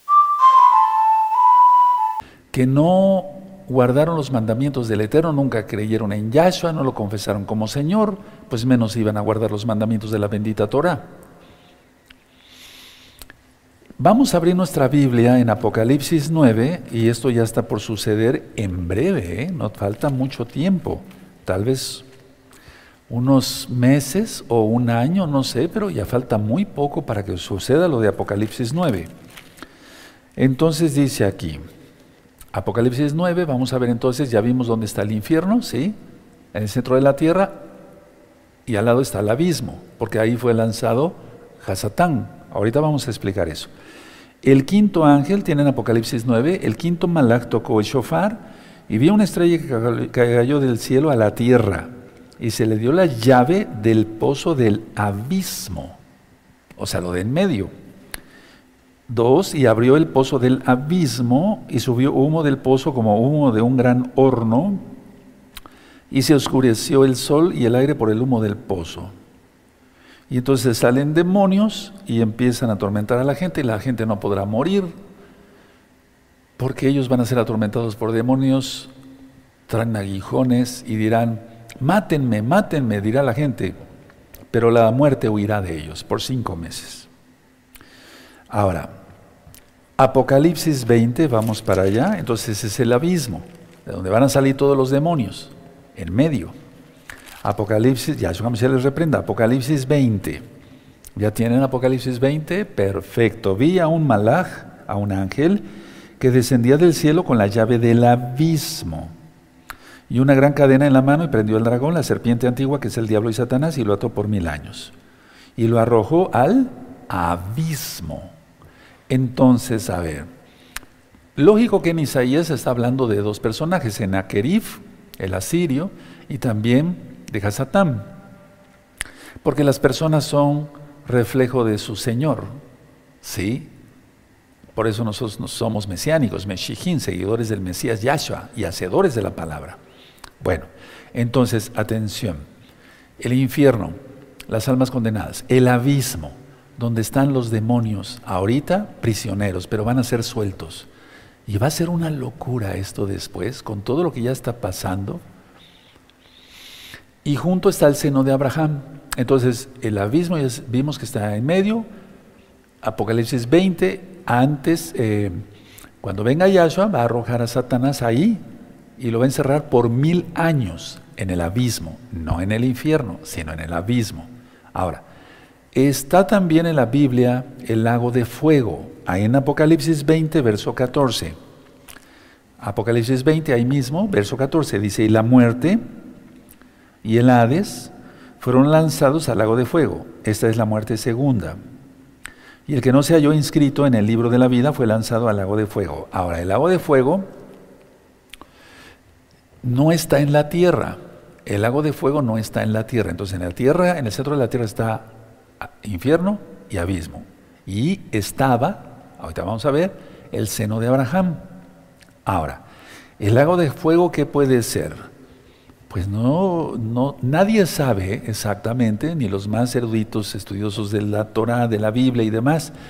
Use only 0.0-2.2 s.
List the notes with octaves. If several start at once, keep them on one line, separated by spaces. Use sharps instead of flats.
D6
C6
B5
A5
A5
B5
A5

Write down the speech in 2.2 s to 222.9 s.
que no guardaron los mandamientos del Eterno, nunca creyeron en Yahshua, no lo confesaron como Señor, pues menos iban a guardar los mandamientos de la bendita Torah. Vamos a abrir nuestra Biblia en Apocalipsis 9 y esto ya está por suceder en breve, ¿eh? no falta mucho tiempo, tal vez unos meses o un año, no sé, pero ya falta muy poco para que suceda lo de Apocalipsis 9. Entonces dice aquí, Apocalipsis 9, vamos a ver entonces, ya vimos dónde está el infierno, ¿sí? En el centro de la tierra y al lado está el abismo, porque ahí fue lanzado Hasatán. Ahorita vamos a explicar eso. El quinto ángel, tiene en Apocalipsis 9, el quinto malach tocó el shofar y vio una estrella que cayó del cielo a la tierra y se le dio la llave del pozo del abismo, o sea, lo de en medio. Dos, y abrió el pozo del abismo y subió humo del pozo como humo de un gran horno, y se oscureció el sol y el aire por el humo del pozo. Y entonces salen demonios y empiezan a atormentar a la gente y la gente no podrá morir, porque ellos van a ser atormentados por demonios, traen aguijones y dirán, mátenme, mátenme, dirá la gente, pero la muerte huirá de ellos por cinco meses. Ahora, Apocalipsis 20, vamos para allá, entonces es el abismo, de donde van a salir todos los demonios, en medio. Apocalipsis, ya se les reprenda, Apocalipsis 20. ¿Ya tienen Apocalipsis 20? Perfecto. Vi a un malaj, a un ángel, que descendía del cielo con la llave del abismo y una gran cadena en la mano y prendió el dragón, la serpiente antigua que es el diablo y Satanás, y lo ató por mil años. Y lo arrojó al abismo. Entonces, a ver, lógico que en Isaías está hablando de dos personajes, Senaquerib, el asirio, y también de Hasatán, porque las personas son reflejo de su Señor, ¿sí? Por eso nosotros somos mesiánicos, meshijín, seguidores del Mesías Yahshua y hacedores de la palabra. Bueno, entonces, atención, el infierno, las almas condenadas, el abismo, donde están los demonios, ahorita prisioneros, pero van a ser sueltos. Y va a ser una locura esto después, con todo lo que ya está pasando. Y junto está el seno de Abraham. Entonces, el abismo ya vimos que está en medio. Apocalipsis 20, antes, eh, cuando venga Yahshua, va a arrojar a Satanás ahí y lo va a encerrar por mil años en el abismo, no en el infierno, sino en el abismo. Ahora, Está también en la Biblia el lago de fuego, ahí en Apocalipsis 20, verso 14. Apocalipsis 20, ahí mismo, verso 14, dice, y la muerte y el Hades fueron lanzados al lago de fuego. Esta es la muerte segunda. Y el que no se halló inscrito en el libro de la vida fue lanzado al lago de fuego. Ahora, el lago de fuego no está en la tierra. El lago de fuego no está en la tierra. Entonces, en la tierra, en el centro de la tierra está infierno y abismo. Y estaba, ahorita vamos a ver, el seno de Abraham. Ahora, el lago de fuego, ¿qué puede ser? Pues no, no, nadie sabe exactamente, ni los más eruditos estudiosos de la Torah, de la Biblia y demás,